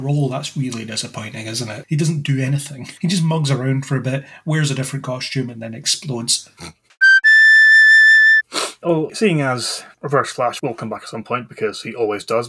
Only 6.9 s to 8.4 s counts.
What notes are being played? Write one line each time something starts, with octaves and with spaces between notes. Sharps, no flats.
G6
A6